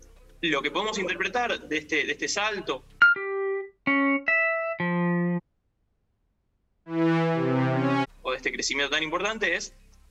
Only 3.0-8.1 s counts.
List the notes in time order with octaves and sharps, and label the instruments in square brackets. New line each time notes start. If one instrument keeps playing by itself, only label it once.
[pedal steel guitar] F6
G4
C#4
E5
F3
[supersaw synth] E3
C3
C#4